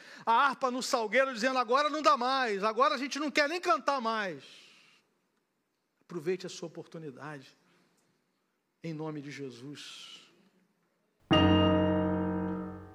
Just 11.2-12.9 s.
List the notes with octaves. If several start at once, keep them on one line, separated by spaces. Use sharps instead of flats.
F#1 D#4 D#5 F7